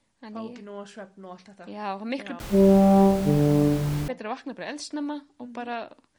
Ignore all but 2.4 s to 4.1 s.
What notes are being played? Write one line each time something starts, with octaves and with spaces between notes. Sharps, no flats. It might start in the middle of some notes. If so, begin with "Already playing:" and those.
G3
D3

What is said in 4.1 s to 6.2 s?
betra að vakna bara eldsnama og bara,